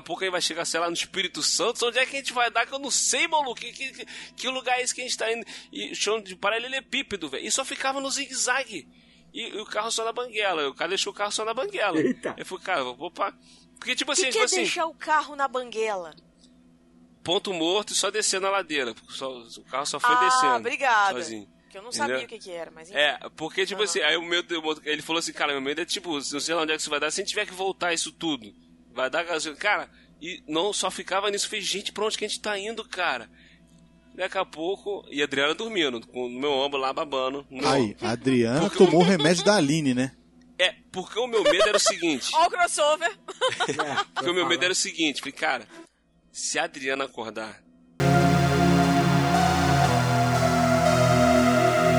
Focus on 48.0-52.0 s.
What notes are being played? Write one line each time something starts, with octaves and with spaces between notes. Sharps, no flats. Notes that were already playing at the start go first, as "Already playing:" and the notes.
Already playing: E2 C#3 F3 F5
F5
F#5
E2 B2 F5
E5
D#5
D#5